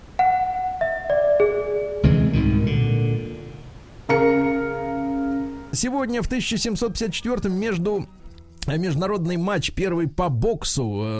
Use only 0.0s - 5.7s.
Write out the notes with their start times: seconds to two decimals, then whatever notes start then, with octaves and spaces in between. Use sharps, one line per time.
0.19 F#5
0.81 E5
1.10 D5
1.40 G#4
2.03 D2 C3 E3 G#3
2.33 C2 G#2 B2 D#3
2.62 A#2 D3
4.09 C#3 A#4 A#5 C#7